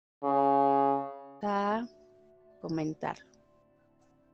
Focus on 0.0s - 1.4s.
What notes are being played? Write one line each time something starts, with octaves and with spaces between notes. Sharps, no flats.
C#3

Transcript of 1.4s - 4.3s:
a comentarlo.